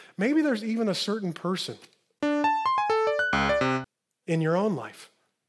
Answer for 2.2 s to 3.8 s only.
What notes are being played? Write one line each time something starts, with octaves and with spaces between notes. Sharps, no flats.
D4
A5
C6
G#5
A4
D5
F#6
C#2
D5
C3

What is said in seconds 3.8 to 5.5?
in your own life